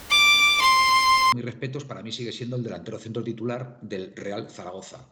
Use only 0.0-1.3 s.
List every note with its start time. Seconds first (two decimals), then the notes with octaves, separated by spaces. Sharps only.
0.10 D6
0.61 C6